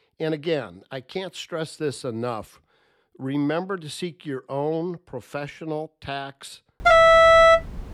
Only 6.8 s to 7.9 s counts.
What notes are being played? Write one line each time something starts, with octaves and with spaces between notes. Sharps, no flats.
F5
E5